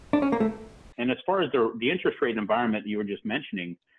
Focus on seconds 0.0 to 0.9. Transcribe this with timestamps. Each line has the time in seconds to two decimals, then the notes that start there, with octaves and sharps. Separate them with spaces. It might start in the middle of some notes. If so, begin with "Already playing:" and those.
0.13 D4
0.22 C#4
0.32 A#3
0.40 A3